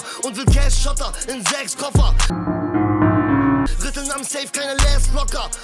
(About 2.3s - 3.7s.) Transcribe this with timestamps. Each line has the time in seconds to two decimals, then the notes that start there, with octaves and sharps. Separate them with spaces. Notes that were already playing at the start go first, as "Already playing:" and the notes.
Already playing: A#1 G#2 F3 G#5
2.47 A#1
2.74 G#2
3.02 A#1
3.29 C#3